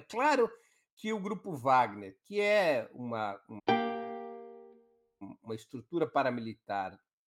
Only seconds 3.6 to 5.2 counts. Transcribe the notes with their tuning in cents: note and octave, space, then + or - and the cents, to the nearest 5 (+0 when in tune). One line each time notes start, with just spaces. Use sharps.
A#3 +0 G4 +5 G5 +0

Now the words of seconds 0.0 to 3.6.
É claro que o Grupo Wagner, que é uma,